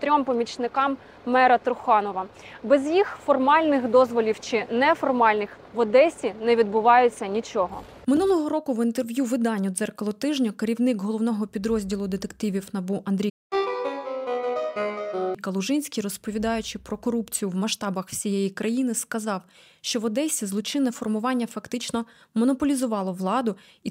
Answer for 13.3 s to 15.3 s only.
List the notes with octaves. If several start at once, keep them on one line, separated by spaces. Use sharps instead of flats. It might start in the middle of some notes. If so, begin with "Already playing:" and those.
G4
B4
C#4
C4
B3
B3
D#5
G#3
D#5
F#3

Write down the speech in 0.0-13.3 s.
трьом помічникам мера Труханова. Без їх формальних дозволів чи неформальних в Одесі не відбувається нічого. Минулого року в інтерв'ю виданню Дзеркало тижня керівник головного підрозділу детективів НАБУ Андрій